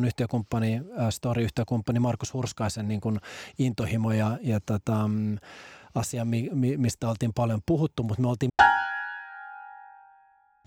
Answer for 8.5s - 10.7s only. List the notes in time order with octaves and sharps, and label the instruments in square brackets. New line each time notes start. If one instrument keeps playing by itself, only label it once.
[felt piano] G5 G#5 A#5 F6 F#6 G#6